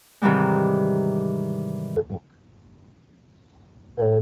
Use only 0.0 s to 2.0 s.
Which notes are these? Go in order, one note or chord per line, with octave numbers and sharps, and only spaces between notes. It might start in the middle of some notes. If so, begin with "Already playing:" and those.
G#2 C3 D#3 E3 G3 G#3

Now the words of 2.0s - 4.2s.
de Pink. Eh,